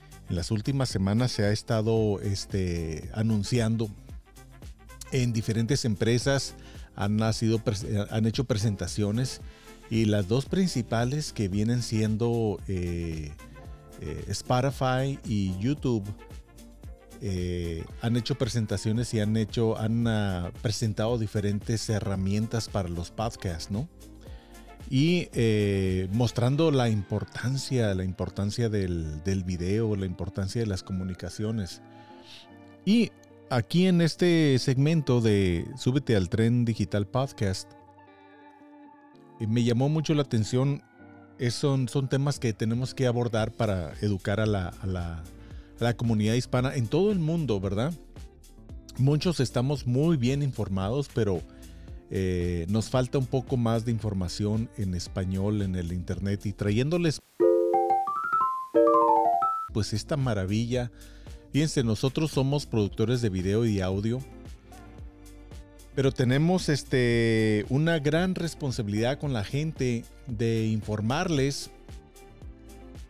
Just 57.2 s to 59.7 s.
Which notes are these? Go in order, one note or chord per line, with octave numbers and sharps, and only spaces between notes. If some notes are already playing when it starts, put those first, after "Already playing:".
F4 A4 C5
G5
G5
D6
E6
F6
E6
C6
E4 A#4 D5
D6
C6
A#5
A5
G5
F5
G5
E6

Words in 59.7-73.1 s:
pues esta maravilla. Fíjense, nosotros somos productores de video y audio, pero tenemos este, una gran responsabilidad con la gente de informarles